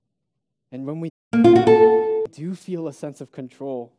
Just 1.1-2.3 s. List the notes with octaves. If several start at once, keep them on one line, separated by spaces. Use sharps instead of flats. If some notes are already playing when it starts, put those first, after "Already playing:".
A#3
F4
F#4
A4